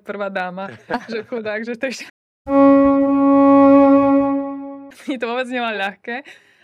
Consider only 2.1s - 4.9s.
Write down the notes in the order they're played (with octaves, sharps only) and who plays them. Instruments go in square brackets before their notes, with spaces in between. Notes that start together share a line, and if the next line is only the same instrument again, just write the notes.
[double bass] C#4
C#4